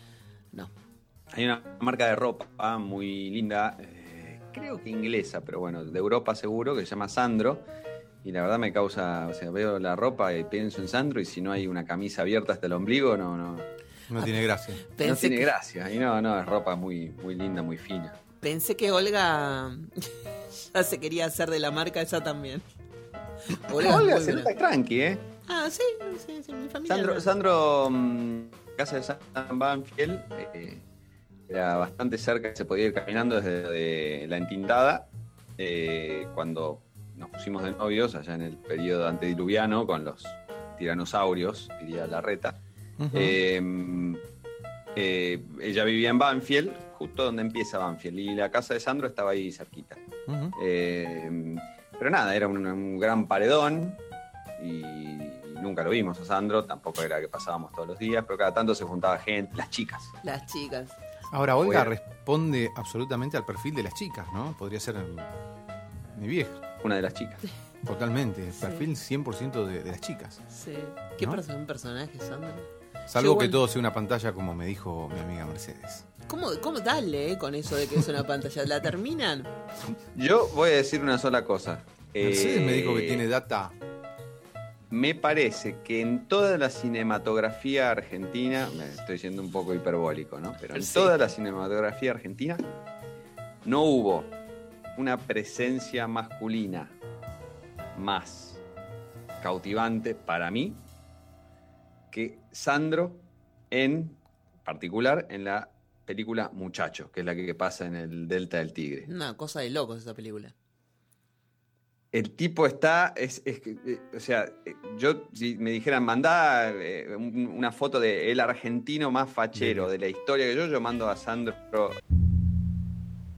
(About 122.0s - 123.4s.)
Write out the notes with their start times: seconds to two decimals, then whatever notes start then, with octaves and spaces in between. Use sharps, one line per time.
122.10 D#1 F2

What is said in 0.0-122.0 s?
No. Hay una marca de ropa muy linda, eh, creo que inglesa, pero bueno, de Europa seguro, que se llama Sandro. Y la verdad me causa, o sea, veo la ropa y pienso en Sandro y si no hay una camisa abierta hasta el ombligo, no, no, No tiene gracia. no tiene que, gracia. Y no, no, es ropa muy, muy linda, muy fina. pensé que Olga ya se quería hacer de la marca esa también. Olga, Olga se nota tranqui, ¿eh? Ah, sí, sí, sí, mi familia. Sandro, no. Sandro mm, casa de San Banfield, eh, era bastante cerca, se podía ir caminando desde de la entintada, eh, cuando nos pusimos de novios, allá en el periodo antediluviano, con los tiranosaurios, diría la reta. Eh, eh, ella vivía en Banfield, justo donde empieza Banfield, y la casa de Sandro estaba ahí cerquita. Eh, pero nada, era un, un gran paredón y nunca lo vimos a Sandro, tampoco era que pasábamos todos los días, pero cada tanto se juntaba gente, las chicas. Las chicas. Ahora, Olga responde absolutamente al perfil de las chicas, ¿no? Podría ser mm, mi vieja, Una de las chicas. totalmente. Perfil 100% de, de las chicas. Sí. ¿Qué ¿No? perso- un personaje, Sandro? Salvo Yo que igual- todo sea una pantalla, como me dijo mi amiga Mercedes. ¿Cómo, cómo dale eh, con eso de que es una pantalla? ¿La terminan? Yo voy a decir una sola cosa. Mercedes Eh, me dijo que tiene data. Me parece que en toda la cinematografía argentina, me estoy siendo un poco hiperbólico, ¿no? Pero en Sí. toda la cinematografía argentina no hubo una presencia masculina más cautivante para mí que Sandro en particular en la película Muchacho, que es la que pasa en el Delta del Tigre. Una cosa de locos esa película. El tipo está, es, es que, eh, o sea, eh, yo si me dijeran, mandá eh, un- una foto de el argentino más fachero de la historia que yo, yo mando a Sandro